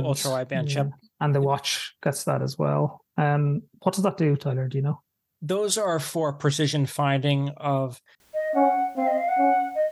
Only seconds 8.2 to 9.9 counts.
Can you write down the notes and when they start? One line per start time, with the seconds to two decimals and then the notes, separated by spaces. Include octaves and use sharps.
8.34 D#5
8.54 C#4 F#5
8.96 C4 F5
9.07 D#5
9.17 F5
9.28 F#5
9.38 C#4
9.75 D#5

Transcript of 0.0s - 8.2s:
new ultra wideband chip. And the watch gets that as well. Um what does that do, Tyler? Do you know? those are for precision finding of